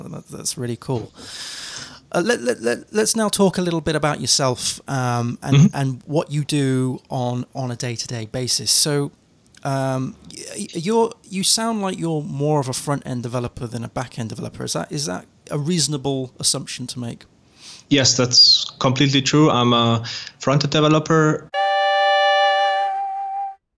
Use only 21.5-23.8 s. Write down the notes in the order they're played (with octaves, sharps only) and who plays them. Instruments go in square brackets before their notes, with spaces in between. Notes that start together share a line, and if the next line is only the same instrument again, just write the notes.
[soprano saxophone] D5 [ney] G5